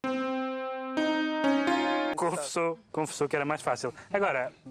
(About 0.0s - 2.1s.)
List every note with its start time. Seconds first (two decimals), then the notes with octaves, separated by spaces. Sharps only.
0.04 C4
0.97 D#4
1.44 C#4
1.67 F4